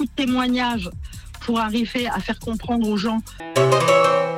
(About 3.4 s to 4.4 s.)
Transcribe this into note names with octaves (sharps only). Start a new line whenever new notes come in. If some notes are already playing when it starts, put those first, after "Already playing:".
Already playing: E3
C3 C#5 E5
C5 D#5
E3
C#5 E5
C4